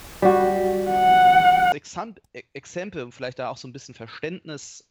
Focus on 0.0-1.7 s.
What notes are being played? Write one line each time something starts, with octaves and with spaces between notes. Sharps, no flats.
G3 F#4
F#5